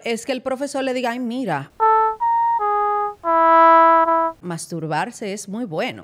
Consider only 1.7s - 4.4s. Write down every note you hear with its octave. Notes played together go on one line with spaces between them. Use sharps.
A4
A#5
G#4
E4
E4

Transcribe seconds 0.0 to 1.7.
es que el profesor le diga, ay, mira,